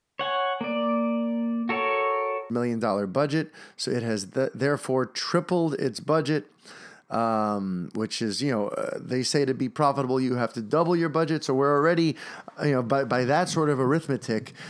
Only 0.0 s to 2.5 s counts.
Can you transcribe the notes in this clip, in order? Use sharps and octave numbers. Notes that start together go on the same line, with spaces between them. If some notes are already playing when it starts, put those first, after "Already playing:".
C#5 F#5 G#5
A#3 D5
F#4 A4 A#4 C#5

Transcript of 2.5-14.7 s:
million dollar budget. So it has th- therefore tripled its budget um, which is you know uh, they say to be profitable you have to double your budget. So we're already you know by by that sort of arithmetic,